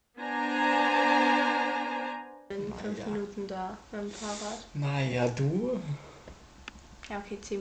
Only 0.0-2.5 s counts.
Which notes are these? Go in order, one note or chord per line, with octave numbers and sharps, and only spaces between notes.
B3 D4 C5 G#5 A#5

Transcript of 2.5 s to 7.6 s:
in Na fünf ja. Minuten da mit dem Fahrrad. Naja, du? Ja, okay, zehn